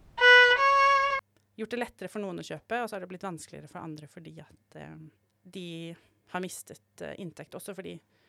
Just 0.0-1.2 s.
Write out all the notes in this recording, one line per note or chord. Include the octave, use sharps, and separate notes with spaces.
B4
C#5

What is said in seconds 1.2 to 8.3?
gjort det lettere for noen å kjøpe, og så har det blitt vanskeligere for andre fordi at eh, de har mistet eh, inntekt. Også fordi